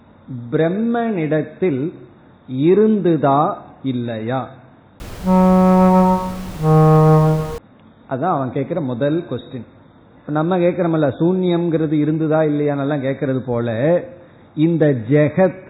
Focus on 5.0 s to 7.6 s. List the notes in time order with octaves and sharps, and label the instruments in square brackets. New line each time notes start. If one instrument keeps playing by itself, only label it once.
[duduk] F#3
D#3